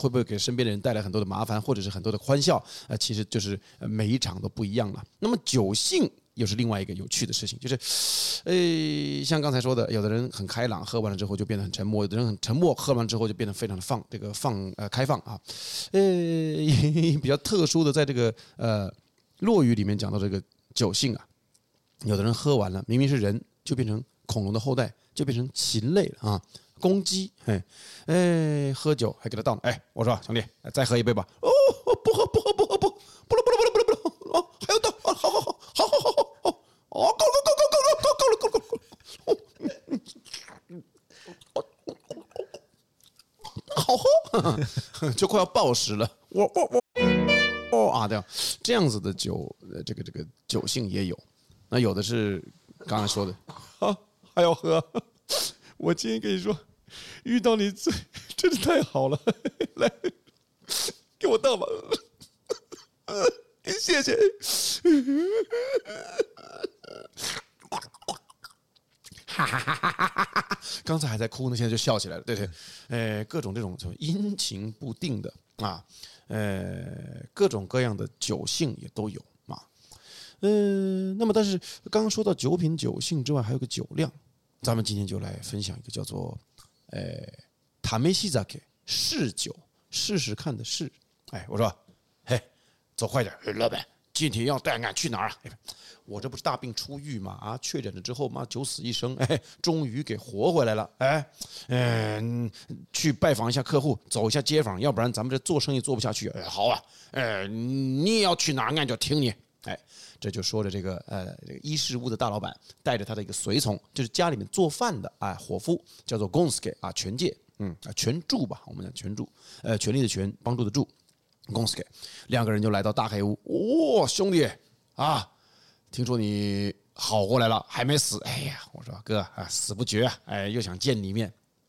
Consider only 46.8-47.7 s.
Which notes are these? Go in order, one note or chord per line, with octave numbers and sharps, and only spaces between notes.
D#2 D#3 F#3 A#3 B4
D5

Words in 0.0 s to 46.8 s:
会不会给身边的人带来很多的麻烦，或者是很多的欢笑？呃，其实就是每一场都不一样了。那么酒性又是另外一个有趣的事情，就是，呃，像刚才说的，有的人很开朗，喝完了之后就变得很沉默；有的人很沉默，喝完之后就变得非常的放，这个放呃开放啊。呃，比较特殊的，在这个呃落语里面讲到这个酒性啊。有的人喝完了，明明是人，就变成恐龙的后代，就变成禽类了啊！公鸡，哎哎，喝酒还给他倒，哎，我说兄弟，再喝一杯吧。哦，不喝不喝不喝不，不了不了不了不了不了，哦，还要倒，好好好好好好好，哦，够了够够够够够够了够了够了，好喝，就快要暴食了，哇哇